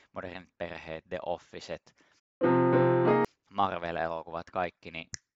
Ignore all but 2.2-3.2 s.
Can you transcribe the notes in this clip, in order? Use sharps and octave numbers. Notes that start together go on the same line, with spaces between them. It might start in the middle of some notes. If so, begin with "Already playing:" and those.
C3 F3 C4
C3 F3 C4
A#3 D#4 G#4 D#5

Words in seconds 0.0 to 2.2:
modernit perheet, The Officet,